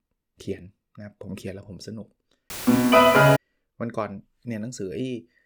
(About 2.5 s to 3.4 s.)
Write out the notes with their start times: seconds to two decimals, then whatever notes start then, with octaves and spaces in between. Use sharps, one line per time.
2.67 B2
2.92 B4 E5 D#6 D7 F#7
3.14 C#3 G#4 B4 D#5 F6